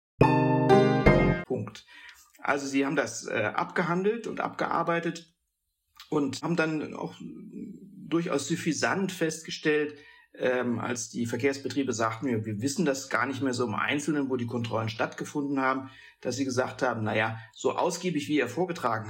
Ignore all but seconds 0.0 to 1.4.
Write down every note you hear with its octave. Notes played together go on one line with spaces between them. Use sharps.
C3 D#3 A5 D#7
G#3 G4
F1 D3 F3 G3 D#5 C7